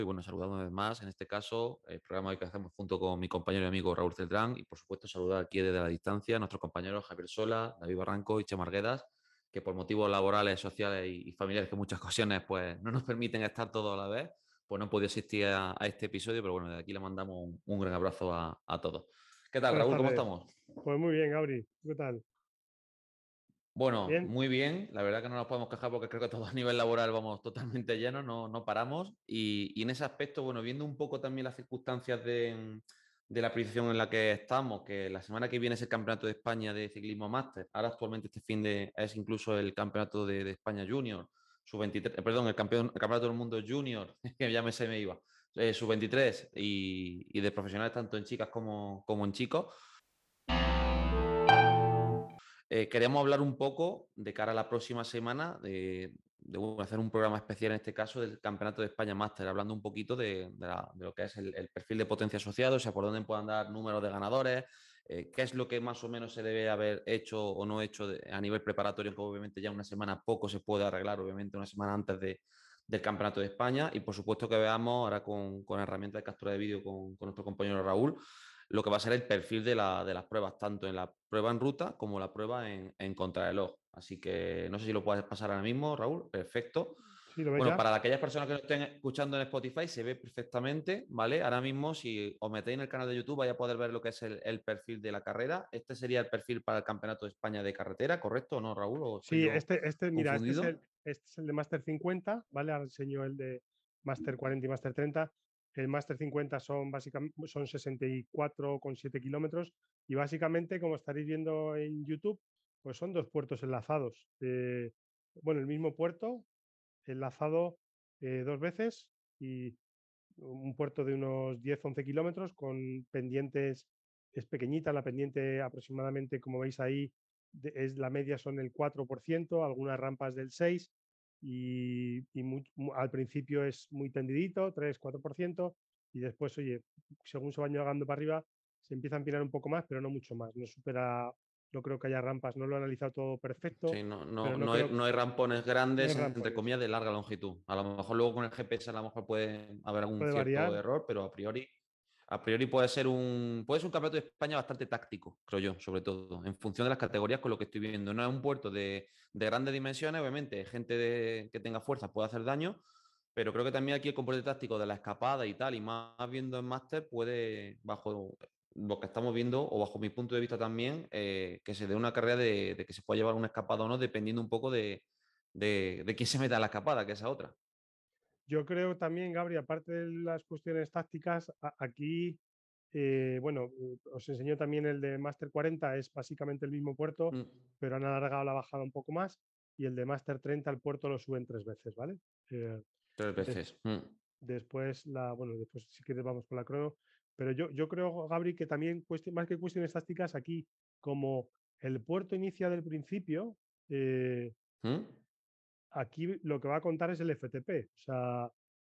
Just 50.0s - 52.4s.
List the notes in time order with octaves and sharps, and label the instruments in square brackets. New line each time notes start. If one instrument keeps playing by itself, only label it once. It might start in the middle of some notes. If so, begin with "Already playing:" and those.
[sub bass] B1 [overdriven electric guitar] E2 [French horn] C4
[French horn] A4
[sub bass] A#2 [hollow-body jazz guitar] G5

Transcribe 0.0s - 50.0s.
Y bueno, saludando una vez más, en este caso, el programa que hacemos junto con mi compañero y amigo Raúl Celtrán. Y por supuesto, saludar aquí desde la distancia a nuestros compañeros Javier Sola, David Barranco y Che Marguedas, que por motivos laborales, sociales y familiares que en muchas ocasiones pues, no nos permiten estar todos a la vez, pues no han podido asistir a, este episodio. Pero bueno, de aquí le mandamos un, gran abrazo a, todos. ¿Qué tal, Raúl? ¿Cómo estamos? Pues muy bien, Gabri. ¿Qué tal? Bueno, muy bien. La verdad que no nos podemos quejar porque creo que todo a nivel laboral vamos totalmente llenos, no, no paramos. Y, en ese aspecto, bueno, viendo un poco también las circunstancias de, la posición en la que estamos, que la semana que viene es el Campeonato de España de Ciclismo Máster. Ahora actualmente este fin de es incluso el Campeonato de, España Junior, su 23, perdón, el, campeón, Campeonato del Mundo Junior, que ya me se me iba, eh, su 23 y, de profesionales tanto en chicas como, como en chicos.